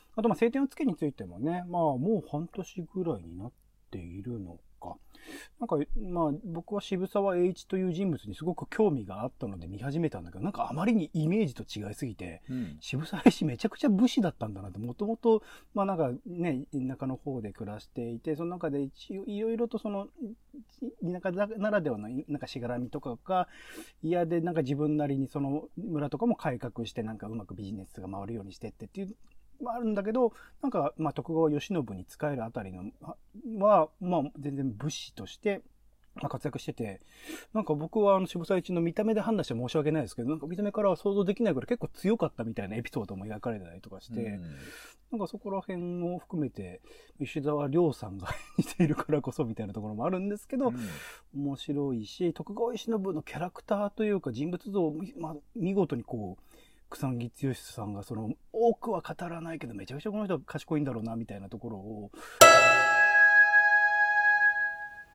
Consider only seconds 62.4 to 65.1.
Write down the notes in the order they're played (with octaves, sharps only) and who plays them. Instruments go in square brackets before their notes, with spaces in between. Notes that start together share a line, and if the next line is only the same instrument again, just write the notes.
[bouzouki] E5 [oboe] G#5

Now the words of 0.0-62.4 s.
あとまあ晴天をつけについてもね、まあもう半年ぐらいになっているのか。なんか、まあ僕は渋沢栄一という人物にすごく興味があったので見始めたんだけど、なんかあまりにイメージと違いすぎて、うん。渋沢栄一めちゃくちゃ武士だったんだなって、もともと、まあなんかね、田舎の方で暮らしていて、その中で一応いろいろとその、田舎ならではのなんかしがらみとかが嫌で、なんか自分なりにその村とかも改革して、なんかうまくビジネスが回るようにしてってっていう、まああるんだけど、なんか、まあ徳川慶喜に仕えるあたりの、は、まあ全然武士として、まあ、活躍してて、なんか僕はあの渋沢栄一の見た目で判断して申し訳ないですけど、なんか見た目からは想像できないぐらい結構強かったみたいなエピソードも描かれてたりとかして、うん。なんかそこら辺を含めて、石沢亮さんが似ているからこそみたいなところもあるんですけど、面白いし、徳川慶喜のキャラクターというか人物像を、まあ、見事にこう、草薙剛さんがその、多くは語らないけど、めちゃくちゃこの人は賢いんだろうな、みたいなところを